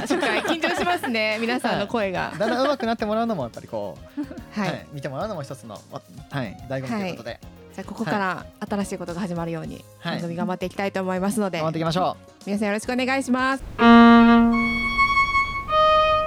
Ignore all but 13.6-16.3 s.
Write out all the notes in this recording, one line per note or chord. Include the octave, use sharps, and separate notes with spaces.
A#3
C#6
D#5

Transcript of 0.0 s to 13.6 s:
初回緊張しますね。皆さんの声が。うだんだん上手くなってもらうのもやっぱりこうはい、はい。見てもらうのも一つのはい醍醐味ということで。じゃあここから新しいことが始まるようにはい。番組頑張っていきたいと思いますので、頑張っていきましょ皆さんよろしくお願いします。